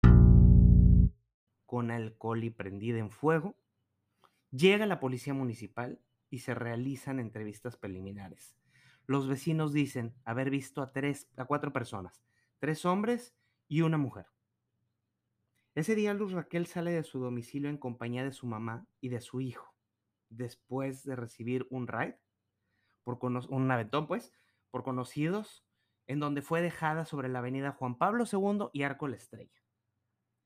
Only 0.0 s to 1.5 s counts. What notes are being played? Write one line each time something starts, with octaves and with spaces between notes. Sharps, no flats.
F1 A#1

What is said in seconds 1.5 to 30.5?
con alcohol y prendida en fuego, llega la policía municipal y se realizan entrevistas preliminares. Los vecinos dicen haber visto a tres, a cuatro personas, tres hombres y una mujer. Ese día Luz Raquel sale de su domicilio en compañía de su mamá y de su hijo, después de recibir un ride, por un aventón pues, por conocidos, en donde fue dejada sobre la avenida Juan Pablo II y Arco La Estrella.